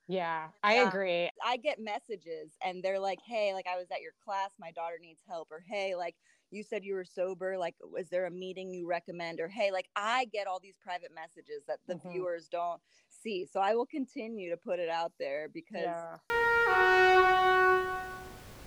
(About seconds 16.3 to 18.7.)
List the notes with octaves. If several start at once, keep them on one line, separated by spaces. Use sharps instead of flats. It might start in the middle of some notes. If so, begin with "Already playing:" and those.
Already playing: A#4
F#4
F#4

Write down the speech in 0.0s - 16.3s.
Yeah, I Yeah. agree. I get messages and they're like, hey, like I was at your class, my daughter needs help, or hey, like you said you were sober, like was there a meeting you recommend, or hey, like I get all these private messages that the Mhm. viewers don't see. So I will continue to put it out there because Yeah.